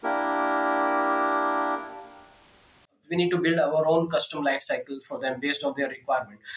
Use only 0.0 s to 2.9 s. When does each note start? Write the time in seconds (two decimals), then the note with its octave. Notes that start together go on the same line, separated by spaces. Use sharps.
0.03 A#3 D4 E4 G4 A#4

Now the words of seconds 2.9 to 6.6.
we need to build our own custom life cycle for them based on their requirement.